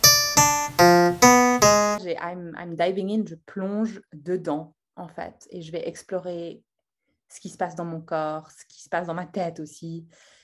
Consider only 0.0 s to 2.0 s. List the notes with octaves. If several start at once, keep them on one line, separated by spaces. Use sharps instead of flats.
D5
D4
F3
B3
G#3